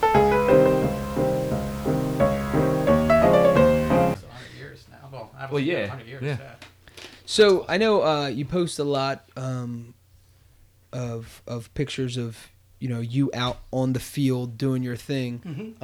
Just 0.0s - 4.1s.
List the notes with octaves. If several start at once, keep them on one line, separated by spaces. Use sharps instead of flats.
A4
C#2 G#4
B4
C3 D#3 G3 C4 C5
C5
C#2
C3 D#3 G3 C4
C#2
C3 D#3 G3 C4
C#2 C#5
C3 D#3 G3 C4
D#2 C#5
E5
C#3 F3 G#3 C4 D#5
D5
C#5
D#2 C5
C#3 F3 G#3 C4